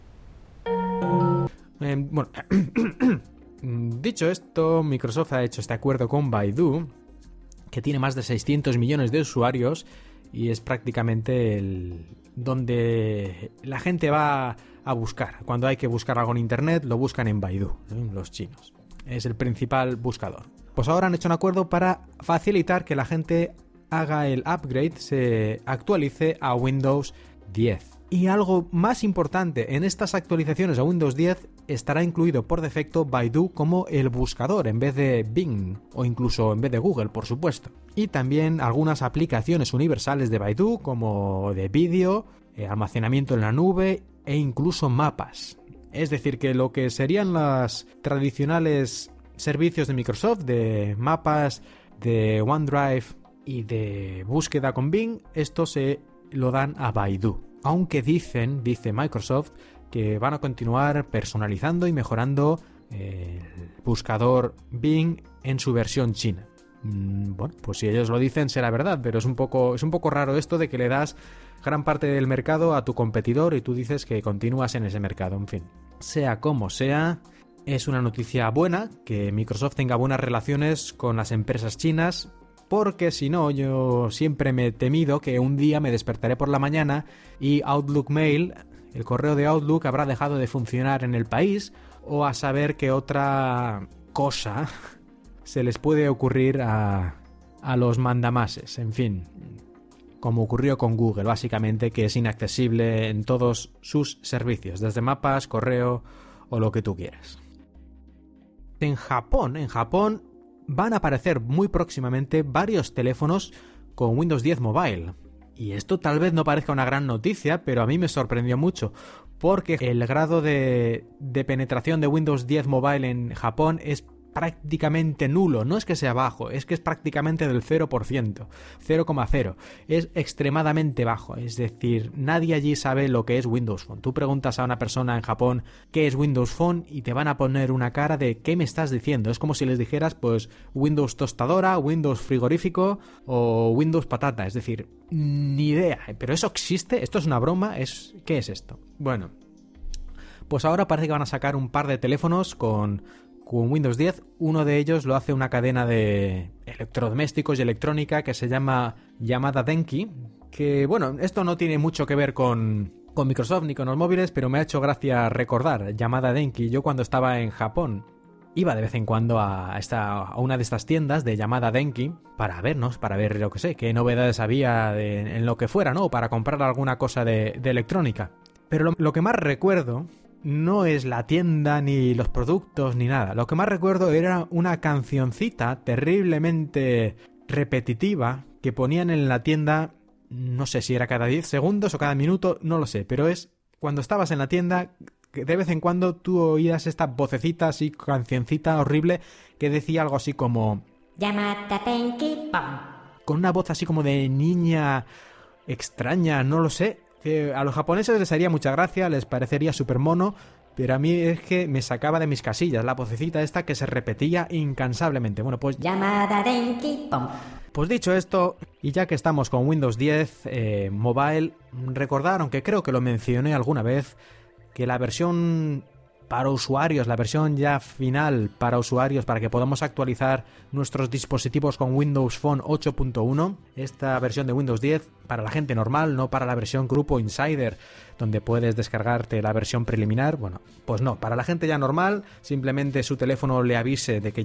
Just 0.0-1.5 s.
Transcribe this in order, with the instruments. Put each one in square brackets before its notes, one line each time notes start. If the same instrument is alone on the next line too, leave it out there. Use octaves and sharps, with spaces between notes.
[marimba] F#3 [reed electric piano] A#4
[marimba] C#3 G5 A#5 [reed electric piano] F3
[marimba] E6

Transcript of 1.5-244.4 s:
Em, bueno, Mm, dicho esto, Microsoft ha hecho este acuerdo con Baidu, que tiene más de 600 millones de usuarios y es prácticamente el donde la gente va a buscar. Cuando hay que buscar algo en internet, lo buscan en Baidu, los chinos. Es el principal buscador. Pues ahora han hecho un acuerdo para facilitar que la gente haga el upgrade, se actualice a Windows 10. Y algo más importante, en estas actualizaciones a Windows 10 estará incluido por defecto Baidu como el buscador en vez de Bing o incluso en vez de Google, por supuesto. Y también algunas aplicaciones universales de Baidu como de vídeo, eh, almacenamiento en la nube e incluso mapas. Es decir, que lo que serían los tradicionales servicios de Microsoft de mapas, de OneDrive y de búsqueda con Bing, esto se lo dan a Baidu. Aunque dicen, dice Microsoft, que van a continuar personalizando y mejorando el buscador Bing en su versión china. Mm, bueno, pues si ellos lo dicen será verdad, pero es un poco es un poco raro esto de que le das gran parte del mercado a tu competidor y tú dices que continúas en ese mercado, en fin. Sea como sea, es una noticia buena que Microsoft tenga buenas relaciones con las empresas chinas, porque si no, yo siempre me he temido que un día me despertaré por la mañana y Outlook Mail, el correo de Outlook, habrá dejado de funcionar en el país, o a saber que otra cosa se les puede ocurrir a, a los mandamases, en fin, como ocurrió con Google, básicamente, que es inaccesible en todos sus servicios, desde mapas, correo o lo que tú quieras. En Japón, en Japón van a aparecer muy próximamente varios teléfonos con Windows 10 Mobile. Y esto tal vez no parezca una gran noticia, pero a mí me sorprendió mucho, porque el grado de, de penetración de Windows 10 Mobile en Japón es prácticamente nulo. No es que sea bajo, es que es prácticamente del 0%, 0,0. Es extremadamente bajo. Es decir, nadie allí sabe lo que es Windows Phone. Tú preguntas a una persona en Japón qué es Windows Phone y te van a poner una cara de ¿qué me estás diciendo? Es como si les dijeras pues Windows tostadora, Windows frigorífico o Windows patata. Es decir, ni idea. ¿Pero eso existe? ¿Esto es una broma? ¿Es... ¿Qué es esto? Bueno, pues ahora parece que van a sacar un par de teléfonos con con Windows 10. Uno de ellos lo hace una cadena de electrodomésticos y electrónica que se llama Yamada Denki. Que bueno, esto no tiene mucho que ver con, con Microsoft ni con los móviles, pero me ha hecho gracia recordar Yamada Denki. Yo cuando estaba en Japón iba de vez en cuando a, esta, a una de estas tiendas de llamada Denki para vernos, para ver lo que sé, qué novedades había en lo que fuera, ¿no? Para comprar alguna cosa de, electrónica. Pero lo, que más recuerdo no es la tienda ni los productos ni nada. Lo que más recuerdo era una cancioncita terriblemente repetitiva que ponían en la tienda, no sé si era cada 10 segundos o cada minuto, no lo sé, pero es cuando estabas en la tienda que de vez en cuando tú oías esta vocecita así, cancioncita horrible que decía algo así como... Con una voz así como de niña extraña, no lo sé a los japoneses les haría mucha gracia, les parecería súper mono, pero a mí es que me sacaba de mis casillas la vocecita esta que se repetía incansablemente. Bueno, pues... Llamada Denki Pues dicho esto, y ya que estamos con Windows 10 eh, Mobile, recordar, aunque creo que lo mencioné alguna vez, que la versión para usuarios, la versión ya final para usuarios para que podamos actualizar nuestros dispositivos con Windows Phone 8.1. Esta versión de Windows 10 para la gente normal, no para la versión Grupo Insider, donde puedes descargarte la versión preliminar. Bueno, pues no, para la gente ya normal, simplemente su teléfono le avise de que